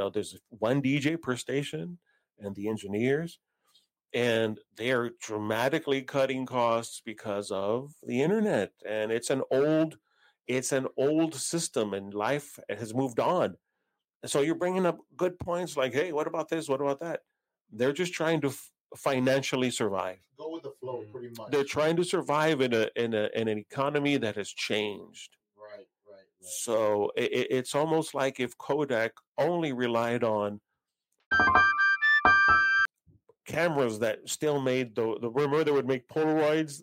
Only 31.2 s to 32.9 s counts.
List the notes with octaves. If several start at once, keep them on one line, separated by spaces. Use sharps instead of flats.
E6 G6
D6
C6
D6 G6
G6
A6
D6 G6
E6